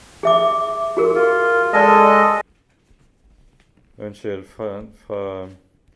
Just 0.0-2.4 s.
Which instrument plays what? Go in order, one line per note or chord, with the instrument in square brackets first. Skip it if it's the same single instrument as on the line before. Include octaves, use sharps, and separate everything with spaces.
[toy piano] G#4 E5 D6
F#4 G#4 A#4
[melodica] F4
[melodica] G#3 A4 D#5 [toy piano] B4 D5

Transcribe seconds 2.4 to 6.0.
Unnskyld, fra, fra,